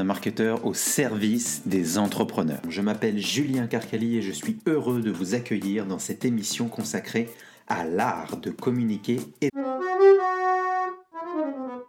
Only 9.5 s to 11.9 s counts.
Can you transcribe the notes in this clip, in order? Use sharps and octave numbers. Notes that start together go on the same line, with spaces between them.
C#4
C4
F#4
G4
F#4
E4
F4
D#4
C#4
C4
B3